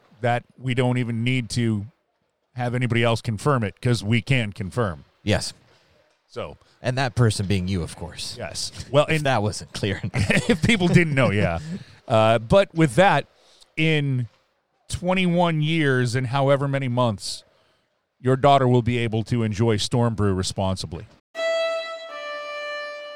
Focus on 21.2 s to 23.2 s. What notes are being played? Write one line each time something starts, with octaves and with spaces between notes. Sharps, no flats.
E5
D5